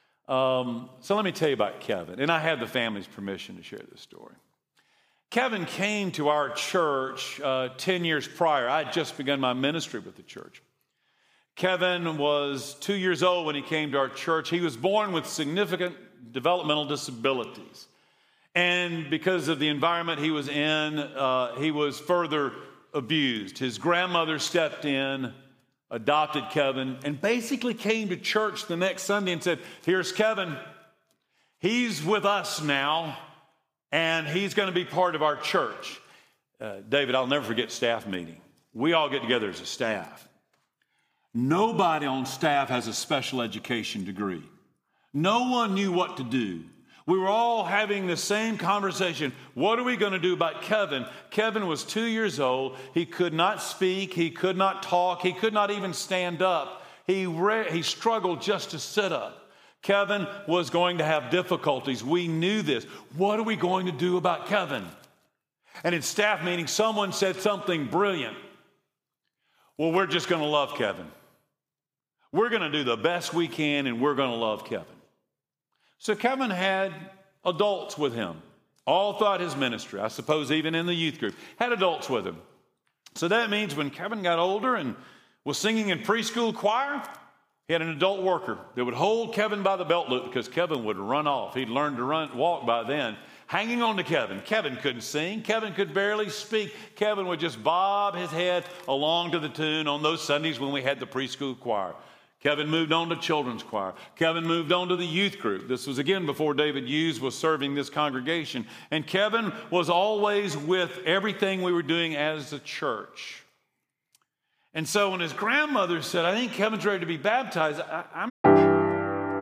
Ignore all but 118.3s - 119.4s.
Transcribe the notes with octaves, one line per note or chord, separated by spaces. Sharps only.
G2 E3 G4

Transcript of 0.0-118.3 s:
Um, so let me tell you about Kevin. And I have the family's permission to share this story. Kevin came to our church uh, 10 years prior. I had just begun my ministry with the church. Kevin was two years old when he came to our church. He was born with significant developmental disabilities. And because of the environment he was in, uh, he was further abused. His grandmother stepped in, adopted Kevin, and basically came to church the next Sunday and said, Here's Kevin. He's with us now, and he's going to be part of our church. Uh, David, I'll never forget staff meeting. We all get together as a staff. Nobody on staff has a special education degree. No one knew what to do. We were all having the same conversation. What are we going to do about Kevin? Kevin was two years old. He could not speak. He could not talk. He could not even stand up. He, re- he struggled just to sit up. Kevin was going to have difficulties. We knew this. What are we going to do about Kevin? And in staff meeting, someone said something brilliant. Well, we're just going to love Kevin. We're going to do the best we can and we're going to love Kevin. So Kevin had adults with him all throughout his ministry. I suppose even in the youth group, had adults with him. So that means when Kevin got older and was singing in preschool choir, he had an adult worker that would hold Kevin by the belt loop because Kevin would run off. He'd learned to run, walk by then. hanging on to Kevin. Kevin couldn't sing. Kevin could barely speak. Kevin would just bob his head along to the tune on those Sundays when we had the preschool choir. Kevin moved on to children's choir. Kevin moved on to the youth group. This was again before David Hughes was serving this congregation. And Kevin was always with everything we were doing as a church. And so when his grandmother said, I think Kevin's ready to be baptized, I, am